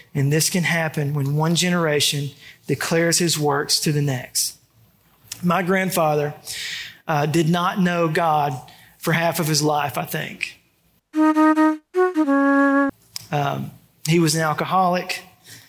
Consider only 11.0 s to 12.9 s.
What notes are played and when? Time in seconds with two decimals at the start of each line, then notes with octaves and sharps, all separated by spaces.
11.15 D#4
11.35 D#4
11.56 D#4
11.95 F#4
12.15 D#4
12.26 C#4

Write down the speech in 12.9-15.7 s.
Um, he was an alcoholic,